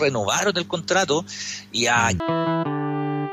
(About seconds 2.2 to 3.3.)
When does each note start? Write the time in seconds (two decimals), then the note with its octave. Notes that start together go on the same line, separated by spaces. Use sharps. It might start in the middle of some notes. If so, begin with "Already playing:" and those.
Already playing: E4
2.28 E3
2.47 E3
2.65 D3 G4